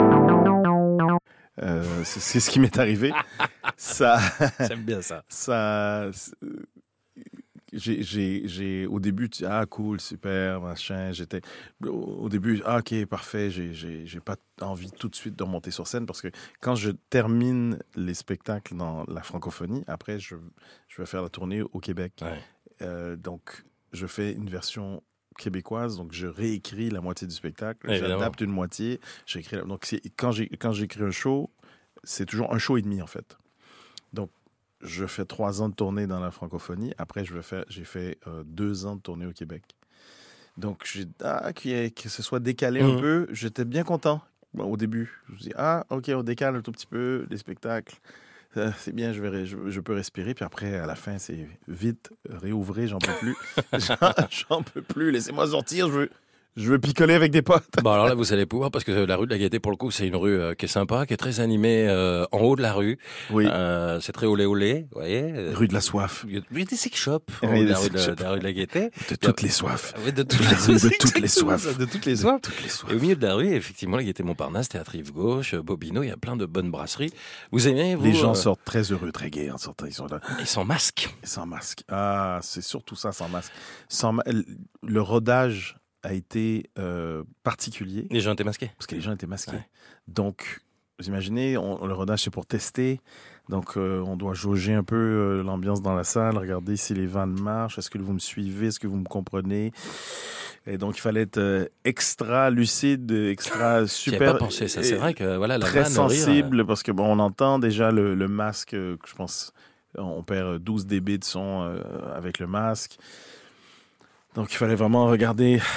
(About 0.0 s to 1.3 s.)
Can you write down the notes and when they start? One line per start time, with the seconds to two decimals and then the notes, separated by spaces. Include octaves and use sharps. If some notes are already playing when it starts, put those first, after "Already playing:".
Already playing: A2 G3 B3 E4 A4
0.11 D3
0.28 F3
0.45 G3
0.64 F3
0.99 E3
1.09 F3